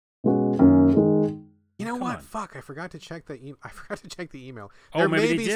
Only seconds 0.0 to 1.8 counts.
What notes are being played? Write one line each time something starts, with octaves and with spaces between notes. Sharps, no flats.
B2 G#3 C#4 F#4
F#2 D#3 A#3 C#4
D#3 G#3 D#4 G#4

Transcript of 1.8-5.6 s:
You know Come what? on. Fuck! I forgot to check the. E- I forgot to check the email. Oh, There may be did.